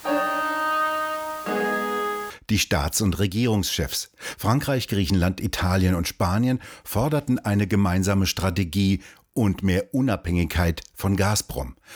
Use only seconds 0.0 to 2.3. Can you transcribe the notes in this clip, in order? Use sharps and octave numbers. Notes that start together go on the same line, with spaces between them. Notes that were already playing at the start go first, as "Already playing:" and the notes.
D4 D#4 C#5 G5
G#3 B3 D#4 G#4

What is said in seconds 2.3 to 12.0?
die Staats- und Regierungschefs. Frankreich, Griechenland, Italien und Spanien forderten eine gemeinsame Strategie und mehr Unabhängigkeit von Gazprom.